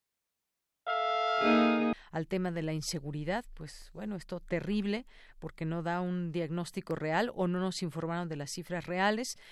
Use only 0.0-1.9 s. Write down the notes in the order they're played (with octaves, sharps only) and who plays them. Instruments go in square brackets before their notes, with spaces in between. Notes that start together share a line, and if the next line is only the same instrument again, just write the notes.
[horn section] A4 E5 F5
[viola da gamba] A#3 D#4 G#4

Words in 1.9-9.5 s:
al tema de la inseguridad, pues bueno, esto terrible porque no da un diagnóstico real o no nos informaron de las cifras reales